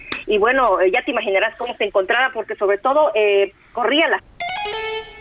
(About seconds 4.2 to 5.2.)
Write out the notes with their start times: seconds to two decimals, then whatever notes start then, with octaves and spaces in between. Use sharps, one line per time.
4.41 F5
4.49 F#5
4.57 G#5
4.65 G#4
4.73 A4